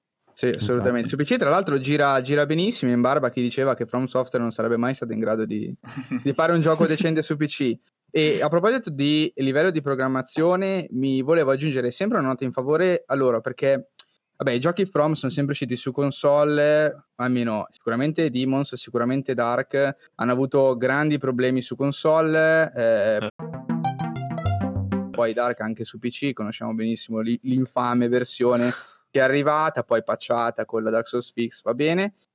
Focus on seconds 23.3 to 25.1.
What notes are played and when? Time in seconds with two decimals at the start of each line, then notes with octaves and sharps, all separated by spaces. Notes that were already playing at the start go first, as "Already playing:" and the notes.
23.39 E3 A#3
23.53 C3
23.69 E3 A#3
23.84 C3 G5
23.99 E3 A#3 G5
24.16 C3 F5
24.30 E3 A#3
24.38 E5
24.45 G2 F5
24.61 G3 C4
24.76 G2
24.92 G3 C4